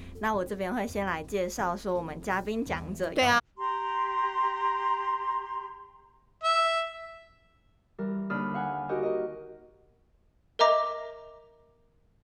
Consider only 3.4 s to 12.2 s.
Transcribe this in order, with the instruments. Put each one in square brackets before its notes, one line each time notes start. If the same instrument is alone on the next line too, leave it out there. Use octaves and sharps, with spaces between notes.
[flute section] G4 A#5 C6
[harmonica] E5
[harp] E3 G3 A#4
D#2 D3 D4 B5 D#6 F6
F5 F#5 G#5
D#4 F#4 G4 A#4 D#5 G5
A#4 D#5
[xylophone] A#4 D#5 E5 A#5 D6 A#6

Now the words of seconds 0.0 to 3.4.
那我这边会先来介绍说我们嘉宾讲者有